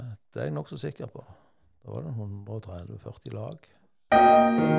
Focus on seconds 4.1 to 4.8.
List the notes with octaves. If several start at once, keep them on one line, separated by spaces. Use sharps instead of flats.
A#3 D#5 G5
D#3